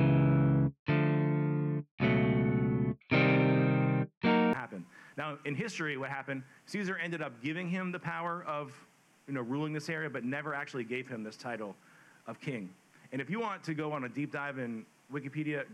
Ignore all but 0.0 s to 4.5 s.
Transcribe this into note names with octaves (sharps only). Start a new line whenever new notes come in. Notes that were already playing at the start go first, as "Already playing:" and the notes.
Already playing: C#2 C#3 E3
D3 F3 A3
C#2 B2 F#3 A3
C3 D#3 G3 C4
F#3 A#3 D#4 F#4 A#4